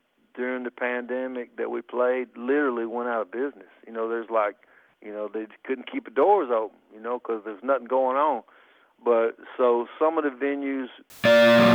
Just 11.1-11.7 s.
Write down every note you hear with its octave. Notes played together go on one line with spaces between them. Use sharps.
A#3 D5
F#3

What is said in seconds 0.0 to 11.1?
during the pandemic that we played literally went out of business. You know, there's like, you know, they couldn't keep the doors open. You know, because there's nothing going on. But so some of the venues